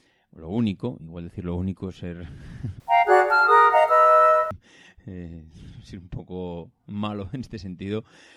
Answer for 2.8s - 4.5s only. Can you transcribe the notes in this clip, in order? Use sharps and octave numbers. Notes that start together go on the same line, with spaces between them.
F5 G5 A#5
F#4 G#4 D5 F#6
A5 F6
G#4 A#4 D#6 F#6
D#5 F5 F#5 A#5
B4 D#5 E6